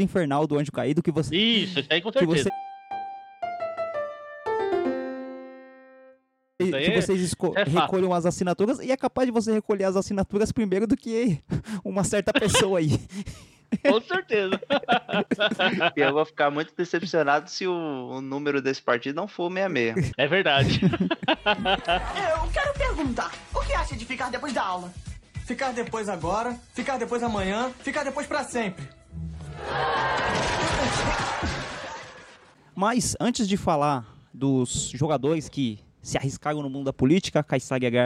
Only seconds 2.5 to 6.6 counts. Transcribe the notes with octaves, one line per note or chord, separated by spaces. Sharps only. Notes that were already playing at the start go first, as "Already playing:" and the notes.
Already playing: G5
G5
F5
E5
E5
D5
A4
G4
F4
C4